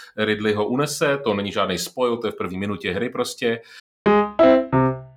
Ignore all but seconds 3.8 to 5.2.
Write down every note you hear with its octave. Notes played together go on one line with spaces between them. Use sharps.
G#3
C4 E4
C3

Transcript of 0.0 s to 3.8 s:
Ridley ho unese, to není žádný spoil, to je v první minutě hry prostě